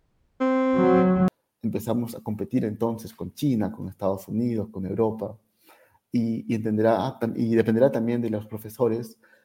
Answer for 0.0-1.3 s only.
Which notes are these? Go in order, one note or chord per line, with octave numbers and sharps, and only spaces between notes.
C4
F#3